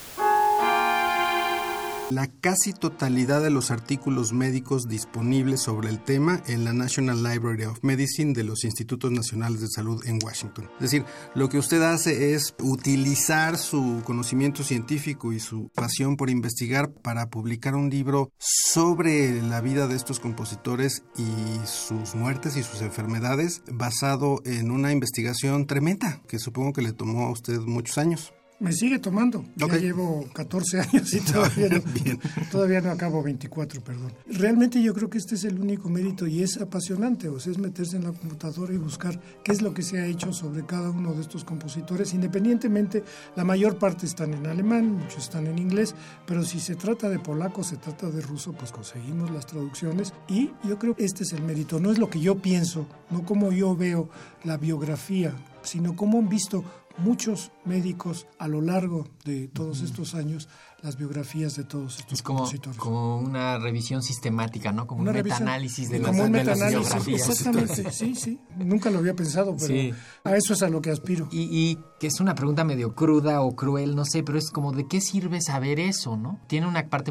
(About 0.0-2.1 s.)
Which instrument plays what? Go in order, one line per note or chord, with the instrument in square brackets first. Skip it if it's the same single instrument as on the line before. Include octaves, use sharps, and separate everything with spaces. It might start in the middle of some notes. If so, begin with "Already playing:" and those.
[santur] F#4 G#4 A5
[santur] A#3 [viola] F4 G5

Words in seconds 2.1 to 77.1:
la casi totalidad de los artículos médicos disponibles sobre el tema en la National Library of Medicine de los Institutos Nacionales de Salud en Washington. Es decir, lo que usted hace es utilizar su conocimiento científico y su pasión por investigar para publicar un libro sobre la vida de estos compositores y sus muertes y sus enfermedades basado en una investigación tremenda que supongo que le tomó a usted muchos años. Me sigue tomando. Ya llevo 14 años y todavía no, todavía no acabo 24, perdón. Realmente yo creo que este es el único mérito y es apasionante, o sea, es meterse en la computadora y buscar qué es lo que se ha hecho sobre cada uno de estos compositores. Independientemente, la mayor parte están en alemán, muchos están en inglés, pero si se trata de polaco, se trata de ruso, pues conseguimos las traducciones y yo creo que este es el mérito. No es lo que yo pienso, no como yo veo la biografía, sino como han visto muchos médicos a lo largo de todos estos años las biografías de todos estos es como, compositores. Como una revisión sistemática, ¿no? Como un metaanálisis de, como las, un biografías. Exactamente, sí, sí. Nunca lo había pensado, pero a eso es a lo que aspiro. Y, y, que es una pregunta medio cruda o cruel, no sé, pero es como de qué sirve saber eso, ¿no? Tiene una parte